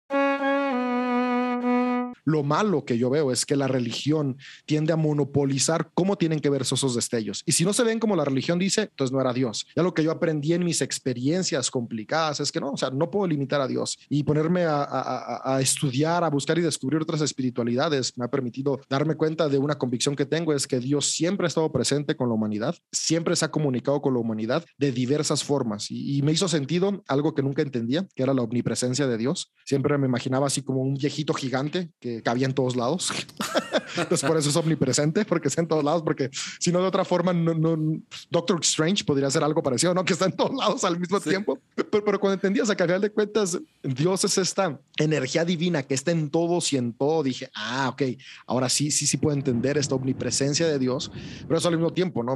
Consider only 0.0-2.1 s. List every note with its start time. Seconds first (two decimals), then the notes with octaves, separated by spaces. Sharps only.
0.12 C#4
0.42 C#4
0.71 B3
1.63 B3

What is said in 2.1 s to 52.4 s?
Lo malo que yo veo es que la religión tiende a monopolizar cómo tienen que verse esos destellos. Y si no se ven como la religión dice, entonces no era Dios. Ya lo que yo aprendí en mis experiencias complicadas es que no, o sea, no puedo limitar a Dios y ponerme a, estudiar, a buscar y descubrir otras espiritualidades me ha permitido darme cuenta de una convicción que tengo es que Dios siempre ha estado presente con la humanidad, siempre se ha comunicado con la humanidad de diversas formas y me hizo sentido algo que nunca entendía, que era la omnipresencia de Dios. Siempre me imaginaba así como un viejito gigante que cabía en todos lados. Entonces por eso es omnipresente, porque está en todos lados, porque si no de otra forma, no, no, Doctor Strange podría ser algo parecido, ¿no? Que está en todos lados al mismo sí. tiempo. Pero, pero, cuando entendías a que al final de cuentas Dios es esta energía divina que está en todos y en todo, dije, ah, ok, ahora sí, sí, sí puedo entender esta omnipresencia de Dios, pero eso al mismo tiempo, ¿no?